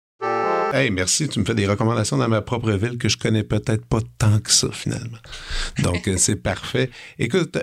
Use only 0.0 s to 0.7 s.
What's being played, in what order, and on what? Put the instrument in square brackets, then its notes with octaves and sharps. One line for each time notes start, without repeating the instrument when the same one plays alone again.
[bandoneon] A#2 G4 A4
F3 G#3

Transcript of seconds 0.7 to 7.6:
hey, merci. Tu me fais des recommandations dans ma propre ville que je connais peut-être pas tant que ça, finalement. Donc, euh, c'est parfait. Écoute,